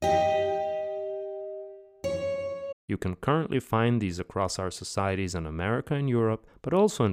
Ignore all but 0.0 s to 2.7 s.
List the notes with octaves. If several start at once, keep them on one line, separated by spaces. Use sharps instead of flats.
G4 D#5
C#5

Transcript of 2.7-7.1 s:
You can currently find these across our societies in America and Europe, but also in